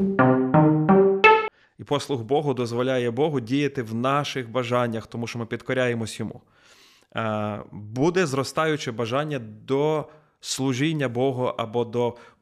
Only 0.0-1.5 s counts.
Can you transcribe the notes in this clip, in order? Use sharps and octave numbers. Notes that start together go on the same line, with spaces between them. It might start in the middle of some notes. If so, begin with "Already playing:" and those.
Already playing: G3
C3
D#3
G3
A4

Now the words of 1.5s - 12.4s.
І послуг Богу дозволяє Богу діяти в наших бажаннях, тому що ми підкоряємось йому. Е, буде зростаюче бажання до служіння Богу або до